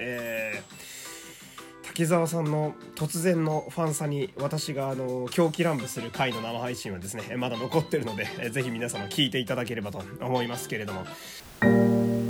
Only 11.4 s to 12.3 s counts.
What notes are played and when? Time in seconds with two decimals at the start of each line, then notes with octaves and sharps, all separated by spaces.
11.62 A#2 G3 A#3 A#6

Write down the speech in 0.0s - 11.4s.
えー滝沢さんの突然のファンさに私があの狂気乱舞する回の生配信はですねまだ残ってるのでぜひ皆様聞いていただければと思いますけれども。